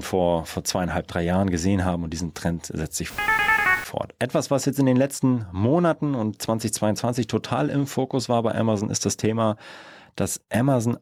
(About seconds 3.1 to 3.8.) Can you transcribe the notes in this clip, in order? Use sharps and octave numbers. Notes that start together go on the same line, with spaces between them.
G#4
A4
G#4
A4
G#4
F#4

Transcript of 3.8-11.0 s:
fort. Etwas, was jetzt in den letzten Monaten und 2022 total im Fokus war bei Amazon, ist das Thema, dass Amazon